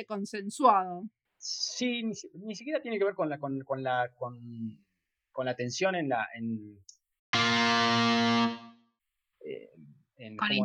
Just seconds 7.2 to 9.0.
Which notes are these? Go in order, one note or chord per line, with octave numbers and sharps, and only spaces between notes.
A#3 F4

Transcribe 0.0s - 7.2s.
consensuado. Sí, ni, siquiera tiene que ver con la, con, la, con, la tensión en la... En,